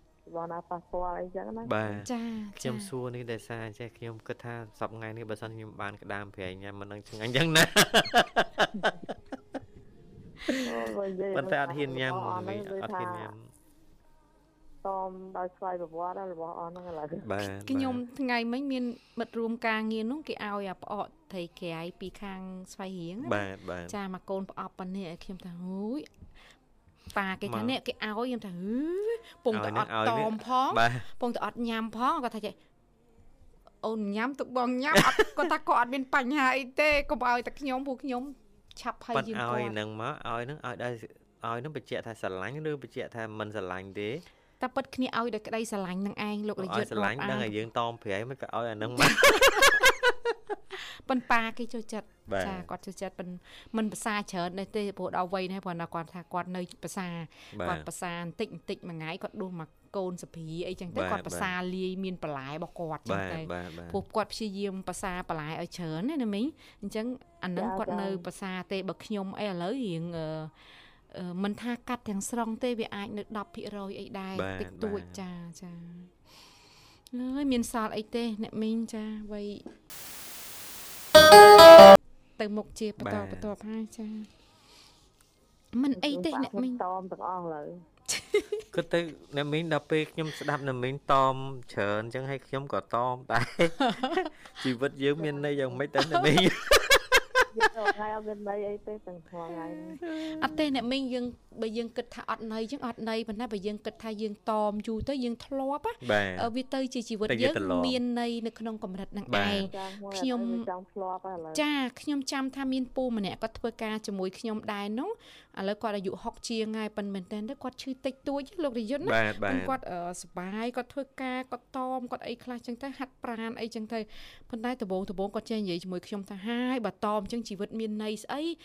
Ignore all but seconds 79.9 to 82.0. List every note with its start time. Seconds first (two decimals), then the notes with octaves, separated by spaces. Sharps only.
81.15 D#4
81.32 G#4
81.59 E4
81.78 G3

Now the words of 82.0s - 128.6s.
ទៅមុខជាបន្តបន្តហើយចាមិនអីទេអ្នកមីងតមទាំងអស់ឥឡូវគិតទៅអ្នកមីងដល់ពេលខ្ញុំស្ដាប់អ្នកមីងតមច្រើនអញ្ចឹងឲ្យខ្ញុំក៏តមដែរជីវិតយើងមានន័យយ៉ាងម៉េចទៅអ្នកមីងយើងទៅថ្ងៃអត់មានន័យអីទេទាំងថ្ងៃហ្នឹងអត់ទេអ្នកមីងយើងបើយើងគិតថាអត់ន័យចឹងអត់ន័យប៉ុន្តែបើយើងគិតថាយើងតមយូរទៅយើងធ្លាប់ណាបាទអឺវាទៅជាជីវិតតែយើងយើងត្រឡប់មានន័យនៅក្នុងកម្រិតហ្នឹងបាទឯងចាមួយខ្ញុំអត់ទៅចង់ធ្លាប់ហើយឥឡូវចាខ្ញុំចាំថាមានពូម្នាក់គាត់ធ្វើការជាមួយខ្ញុំដែរនោះ ឥឡូវគាត់អាយុ60ជាងហើយប៉ុន្តែមែនតើទៅគាត់ឈឺតិចតួចលោករយុទ្ធណាបាទបាទប៉ុន្តែគាត់អឺសប្បាយគាត់ធ្វើការគាត់តមគាត់អីខ្លះចឹងទៅហាត់ប្រាណអីចឹងទៅ ប៉ុន្តែដំបូងដំបូងគាត់ចេះនិយាយជាមួយខ្ញុំថាហាយបើតមចឹងជីវិតមានន័យស្អី